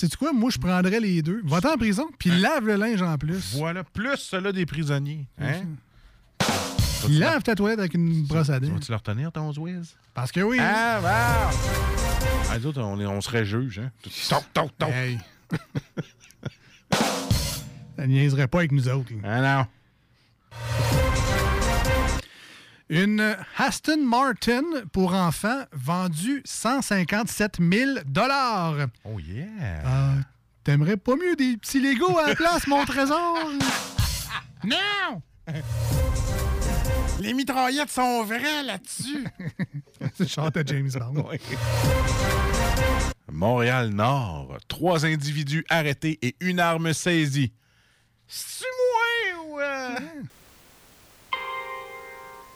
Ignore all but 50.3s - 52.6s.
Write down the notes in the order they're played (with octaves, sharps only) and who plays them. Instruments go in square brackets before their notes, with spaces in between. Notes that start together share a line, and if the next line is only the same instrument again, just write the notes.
[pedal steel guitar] G4 G#4 A#4 C5 C6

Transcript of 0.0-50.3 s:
C'est quoi? Moi, je prendrais les deux. Va-t'en en prison, puis lave le linge en plus. Voilà, plus cela des prisonniers. Hein? Lave ta toilette avec une brosse à dents. Vas-tu leur tenir ton Zwiz? Parce que oui. Ah, wow! Ah, autres, on, est- on serait juge. Hein? Toc, toc, toc. Hey. Ça niaiserait pas avec nous autres. là. Ah non. Une Aston Martin pour enfants vendue 157 000 Oh yeah! Ah, T'aimerais pas mieux des petits Legos à la place, mon trésor? Non! Les mitraillettes sont vraies là-dessus! C'est le chant de James Bond. Montréal-Nord. Trois individus arrêtés et une arme saisie. C'est-tu moi ou... euh,